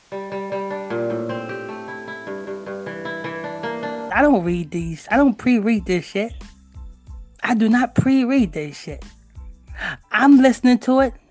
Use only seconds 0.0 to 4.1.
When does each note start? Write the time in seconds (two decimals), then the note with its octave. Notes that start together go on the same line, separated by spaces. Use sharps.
0.12 G3
0.32 G3
0.52 G3
0.70 D4
0.90 A#2
1.10 A2
1.29 C4
1.49 G4
1.69 A3
1.88 E4
2.08 E4
2.27 G2
2.47 G2
2.66 G2
2.86 E3
3.05 E4
3.24 E3
3.44 D4
3.63 A#3
3.83 D4